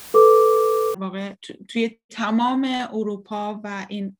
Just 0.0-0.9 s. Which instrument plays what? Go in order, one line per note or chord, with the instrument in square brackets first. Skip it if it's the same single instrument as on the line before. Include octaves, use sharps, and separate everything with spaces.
[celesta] A4 B4 D6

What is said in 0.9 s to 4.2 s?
واقع تو- توی تمام اروپا و این